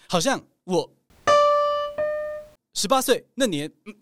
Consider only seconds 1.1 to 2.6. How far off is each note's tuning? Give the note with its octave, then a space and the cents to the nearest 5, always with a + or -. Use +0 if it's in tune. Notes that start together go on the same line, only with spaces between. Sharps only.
D5 -10
D5 +45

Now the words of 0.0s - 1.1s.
好像我